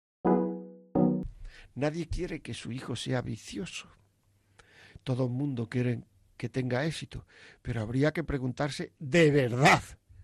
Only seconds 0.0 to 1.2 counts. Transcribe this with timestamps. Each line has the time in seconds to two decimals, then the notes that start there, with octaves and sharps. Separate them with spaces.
0.25 F#3 B3 E4 G#4 B4
0.95 D#3 F#3 B3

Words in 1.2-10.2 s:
Nadie quiere que su hijo sea vicioso. Todo el mundo quiere que tenga éxito, pero habría que preguntarse de verdad